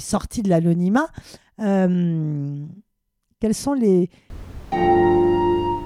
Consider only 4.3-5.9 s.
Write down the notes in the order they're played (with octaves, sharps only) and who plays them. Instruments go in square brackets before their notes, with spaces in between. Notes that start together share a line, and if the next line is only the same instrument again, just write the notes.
[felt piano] G2 F3 A3 [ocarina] F4 [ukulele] A4 G5 [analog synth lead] A#5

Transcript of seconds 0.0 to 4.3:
sorti de l'anonymat. Euh, quelles sont les,